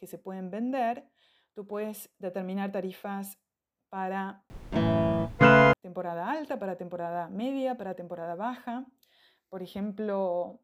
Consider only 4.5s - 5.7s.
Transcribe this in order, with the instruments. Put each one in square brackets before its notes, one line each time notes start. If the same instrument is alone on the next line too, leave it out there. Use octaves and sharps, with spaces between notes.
[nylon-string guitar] F#2 A2 E3
[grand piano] C#3 F#6 E7 [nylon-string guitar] A3 [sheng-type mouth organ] B4 F5 C6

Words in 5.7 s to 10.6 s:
temporada alta, para temporada media, para temporada baja. Por ejemplo,